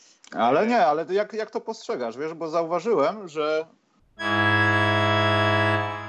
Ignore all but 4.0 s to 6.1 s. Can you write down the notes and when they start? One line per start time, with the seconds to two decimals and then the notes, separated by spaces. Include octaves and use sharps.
4.19 G#2 E4 G#6